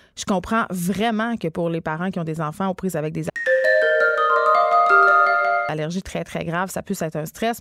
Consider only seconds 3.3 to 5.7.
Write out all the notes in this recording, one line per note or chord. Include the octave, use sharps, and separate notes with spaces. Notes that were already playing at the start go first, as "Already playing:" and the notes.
A#6
C5 A6
D#5 A6
A#4 G6
D5 F6
A#4 D#6
C6
D#5 D6
D#6
F5 D6
F5 D#6
D#6
G4 F6
F6
D5 D#6
F5
F5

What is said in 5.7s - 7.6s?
allergies très, très graves, ça puisse être un stress.